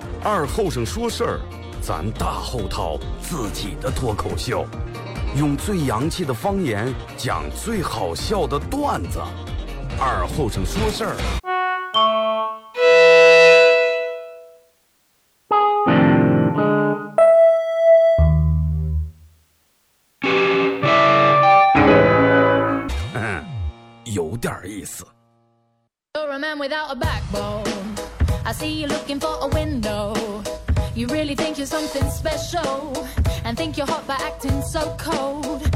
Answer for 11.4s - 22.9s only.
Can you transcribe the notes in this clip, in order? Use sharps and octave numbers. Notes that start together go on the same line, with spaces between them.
F#4
A3 C#6 G7
B4 E5
G#4
F2 A2 C3 D#3 F3 D4
D3 G#3
E5
D#2
C#4 G4 B4
C#3 E4 D5 E5
G5
C#2 G#2 D3 C#4 D#7
A1 C3 G#3 B4